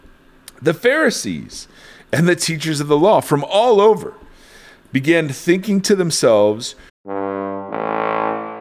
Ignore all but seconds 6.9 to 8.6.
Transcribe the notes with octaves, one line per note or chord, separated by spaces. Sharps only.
G2
A1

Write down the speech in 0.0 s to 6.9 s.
The Pharisees and the teachers of the law from all over began thinking to themselves,